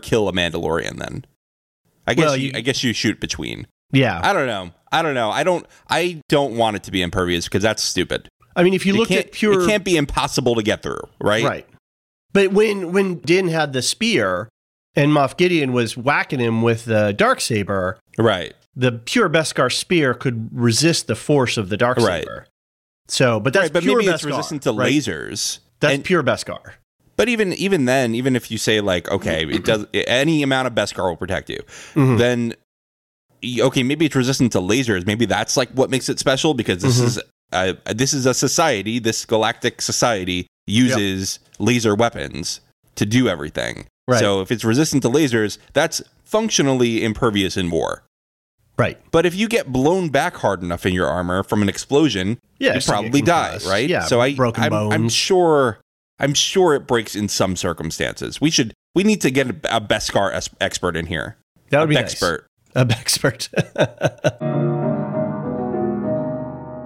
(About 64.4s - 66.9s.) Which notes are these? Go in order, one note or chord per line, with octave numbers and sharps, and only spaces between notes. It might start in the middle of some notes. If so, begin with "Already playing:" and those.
Already playing: D3 F3 A#3 D#4
D3 F3 A#3
G#2 D#3 G3 A#3 D4
G#2 D#3 G3 A#3 D4
E2 B2 G#3 B3
F#4
E2 B2 G#3 B3 F4
E2 C3 D#3 D#4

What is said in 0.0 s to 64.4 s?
kill a Mandalorian then? I guess Well, you, you- I guess you shoot between. Yeah. I don't know. I don't know. I don't. I don't want it to be impervious because that's stupid. I mean, if you It look at pure it can't be impossible to get through, right? right, but when when Din had the spear and Moff Gideon was whacking him with the dark saber, Right. the pure Beskar spear could resist the force of the dark Right. saber. So, but that's right, but pure maybe it's resistant to right? lasers. That's And- pure Beskar. But even even then, even if you say like, okay, it does any amount of Beskar will protect you, Mhm. then okay, maybe it's resistant to lasers. Maybe that's like what makes it special because this Mhm. is uh, this is a society. This galactic society uses laser weapons to do everything. Right. So if it's resistant to lasers, that's functionally impervious in war. Right. But if you get blown back hard enough in your armor from an explosion, Yeah, you probably die, right? yeah, So I, broken I'm, I'm sure, I'm sure it breaks in some circumstances. We should, we need to get a, a Beskar es- expert in here. That would a be nice. expert. A expert.